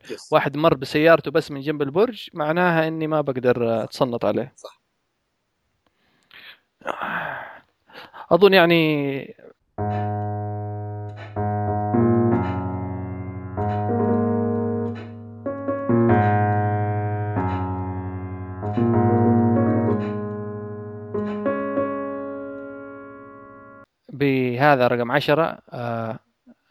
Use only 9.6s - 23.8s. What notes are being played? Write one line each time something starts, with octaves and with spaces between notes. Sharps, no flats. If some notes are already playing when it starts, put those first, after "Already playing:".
G#2
G#2
G#2
A#2
G#2
F#2
G#2
A#3
G#3
A#3
C#4
C#4
A#2
G#2
F#2
G#2
A#2
G#2
A#3
A#3
C#4
D#4
C#4
G#3
G#3
C#4
C#4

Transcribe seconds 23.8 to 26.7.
بهذا رقم عشرة آه،